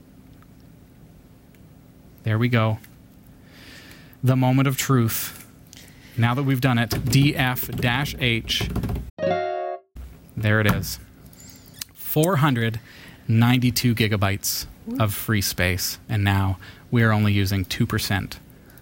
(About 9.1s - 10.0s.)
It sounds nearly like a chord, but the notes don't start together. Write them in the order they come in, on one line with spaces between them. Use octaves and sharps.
D#5 C#5 F#4 F5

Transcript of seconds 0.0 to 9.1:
There we go. The moment of truth. Now that we've done it, df h.